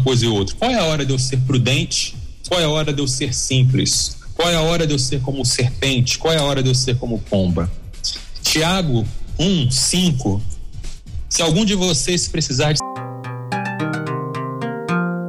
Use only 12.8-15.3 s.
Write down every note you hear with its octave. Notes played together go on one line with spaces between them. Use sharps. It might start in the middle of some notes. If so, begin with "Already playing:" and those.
Already playing: G3 C4
B2
B2
G3 G#5
A5
D#3
F#5
C3
C3
A#3
F3